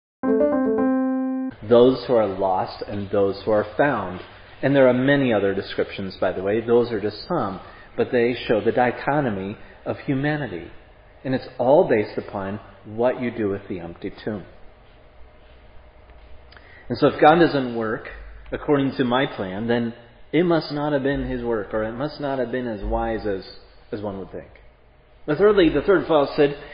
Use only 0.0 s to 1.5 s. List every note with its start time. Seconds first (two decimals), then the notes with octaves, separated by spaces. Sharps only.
0.23 C4
0.28 A3
0.40 D4
0.52 C4
0.66 A3
0.78 C4